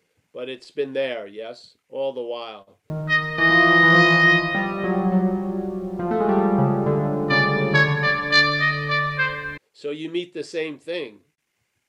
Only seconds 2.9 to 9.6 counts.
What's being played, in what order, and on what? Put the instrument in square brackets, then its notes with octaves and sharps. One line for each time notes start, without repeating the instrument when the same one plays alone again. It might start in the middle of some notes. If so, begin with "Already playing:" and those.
Already playing: [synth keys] D#3
[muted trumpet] D#5
[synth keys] E3 [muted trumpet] D#5
[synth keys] F3
E3
F3
E3
F3
E3
F3
G3
F#3
F#3
F3
A3
G#3
G3
C#3
D3
[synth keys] C#3 [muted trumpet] D5
[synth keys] D3 [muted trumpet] C#5
[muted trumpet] D5
D5
D#5
D5
C5